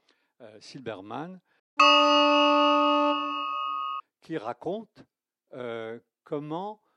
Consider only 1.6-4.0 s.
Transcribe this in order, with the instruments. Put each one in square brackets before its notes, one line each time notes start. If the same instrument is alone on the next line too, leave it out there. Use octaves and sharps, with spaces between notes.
[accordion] D4 [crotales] C#6 D#6 E7